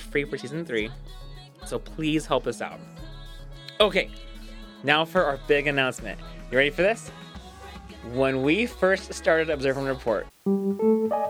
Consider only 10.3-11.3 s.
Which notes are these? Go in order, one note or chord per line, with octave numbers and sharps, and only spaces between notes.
G3 G4
A3 A4
D5 D#5 G#5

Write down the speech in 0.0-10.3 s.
free for season 3, so please help us out. Okay, now for our big announcement. You ready for this? When we first started Observe and Report,